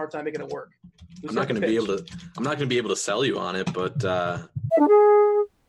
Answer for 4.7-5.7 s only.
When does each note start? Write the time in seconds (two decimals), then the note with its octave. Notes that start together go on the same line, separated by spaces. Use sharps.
4.71 E5
4.79 D4
4.88 G#4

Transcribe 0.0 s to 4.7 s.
hard time making it work. Who's I'm not going to be able to. I'm not going to be able to sell you on it, but uh,